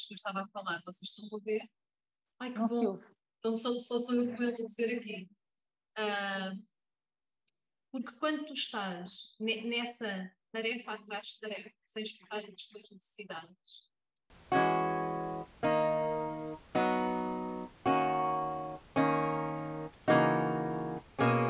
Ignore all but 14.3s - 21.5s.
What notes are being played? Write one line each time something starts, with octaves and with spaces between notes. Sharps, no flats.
E3 G#3 C#4 F#4
D#3 A#3 D#4
F#3 B3 D#4
D#3 A#3 C#4 F#4
D#3 A#3 C#4
C#3 E3 A#3 D#4 F#4
B2 A#3 C#4 G#4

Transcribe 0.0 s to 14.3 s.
que eu estava a falar, vocês estão a ver? Ai, que Não bom! Então só, só sou eu que vou dizer aqui. Uh, porque quando tu estás nessa tarefa atrás de tarefa, sem escutar as tuas necessidades.